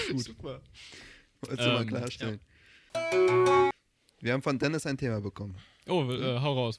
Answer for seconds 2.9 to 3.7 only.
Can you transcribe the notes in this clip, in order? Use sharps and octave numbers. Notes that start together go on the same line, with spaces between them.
E4
F#3
B2
C#4